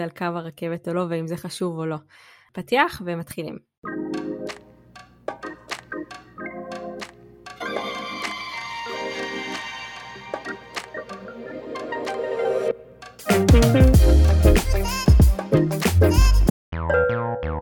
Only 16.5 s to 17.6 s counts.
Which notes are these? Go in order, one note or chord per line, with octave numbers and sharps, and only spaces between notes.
E2
B4 C#5
A#2
D#2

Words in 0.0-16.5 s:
על קו הרכבת או לא, ואם זה חשוב או לא. פתיח ומתחילים.